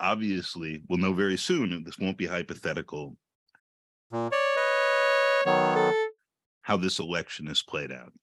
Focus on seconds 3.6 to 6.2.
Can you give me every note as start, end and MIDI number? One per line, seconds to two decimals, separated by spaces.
4.12 4.28 46
4.32 5.42 73
4.32 4.55 74
4.56 5.41 71
4.56 5.41 75
5.46 5.90 51
5.46 5.90 54
5.46 5.90 59
5.46 5.71 73
5.75 6.04 69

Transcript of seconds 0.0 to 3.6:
Obviously, we'll know very soon, and this won't be hypothetical.